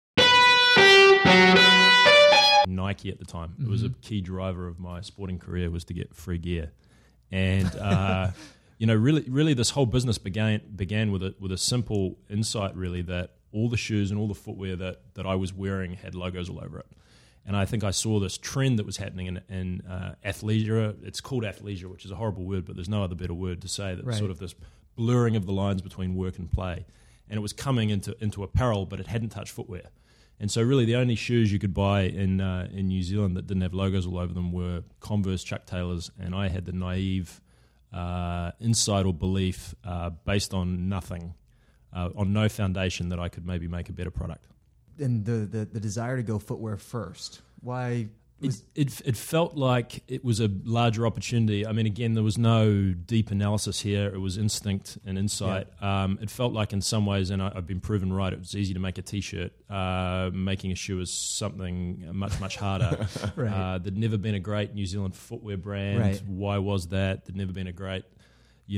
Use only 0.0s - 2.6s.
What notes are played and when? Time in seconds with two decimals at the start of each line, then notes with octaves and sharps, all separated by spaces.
0.18 B4
0.78 G4
1.26 F#3
1.56 B4
2.07 D5
2.33 G#5